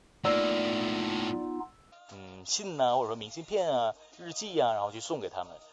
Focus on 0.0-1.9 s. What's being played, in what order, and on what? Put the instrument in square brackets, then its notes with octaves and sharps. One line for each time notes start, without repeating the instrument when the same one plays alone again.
[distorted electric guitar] A2 A#3 [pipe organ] B3 D#4 F4 [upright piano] D5 E6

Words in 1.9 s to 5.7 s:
嗯信呐，或者说明信片啊、日记呀，然后去送给他们。